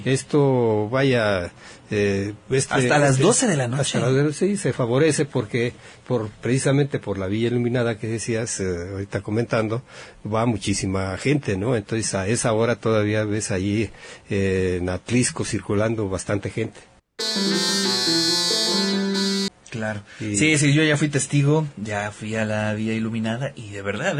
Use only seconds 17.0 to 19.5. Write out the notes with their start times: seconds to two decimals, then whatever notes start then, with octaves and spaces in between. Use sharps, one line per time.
17.19 A3 B3
17.36 G3
17.45 E3
17.52 F3 C4
17.69 G3
17.85 B2 B3
18.06 E3
18.27 F3
18.50 A3
18.66 F3
18.72 G3
18.93 G3
19.14 G3 B3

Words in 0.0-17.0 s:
Esto, vaya... Eh, este, hasta las 12 de la noche. Hasta las, sí, se favorece porque, por precisamente por la villa iluminada que decías eh, ahorita comentando, va muchísima gente, ¿no? Entonces a esa hora todavía ves allí eh, en Atlisco circulando bastante gente.